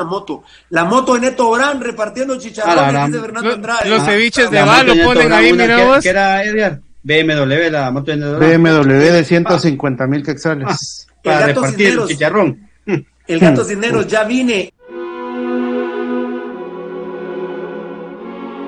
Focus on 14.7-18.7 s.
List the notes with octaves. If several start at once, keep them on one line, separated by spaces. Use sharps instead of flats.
B3 F4 G#4 B4
F3 G#3 C#4 F#4 B4
F#3 A#3 C#4 F4 G#4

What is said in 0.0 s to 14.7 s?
moto. La moto de Neto Orán repartiendo chicharrones, dice Fernando Andrade. Los, ceviches de balo ponen ahí, mira vos. ¿Qué era, Edgar? BMW, la moto de Neto BMW de 150 mil quetzales. Ah, para repartir el chicharrón. El gato Cineros ya vine,